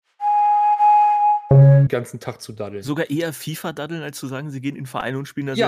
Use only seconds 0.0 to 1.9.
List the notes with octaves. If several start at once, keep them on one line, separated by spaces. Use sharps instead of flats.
G#5
G#5
C#3 C#5